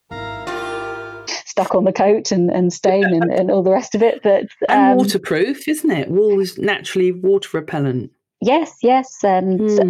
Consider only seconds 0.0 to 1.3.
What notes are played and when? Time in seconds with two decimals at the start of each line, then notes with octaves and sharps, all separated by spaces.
0.11 G#1 E4 A#4 F5 A#5
0.47 F4 G4 D6